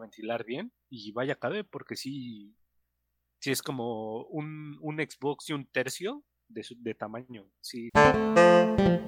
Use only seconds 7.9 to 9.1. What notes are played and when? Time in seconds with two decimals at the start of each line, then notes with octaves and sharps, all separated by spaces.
7.95 D3 A3
8.05 C4
8.14 A3
8.36 F3
8.78 G3
8.86 F3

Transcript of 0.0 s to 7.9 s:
ventilar bien y vaya a caber, porque sí, sí es como un, un Xbox y un tercio de, de tamaño, sí,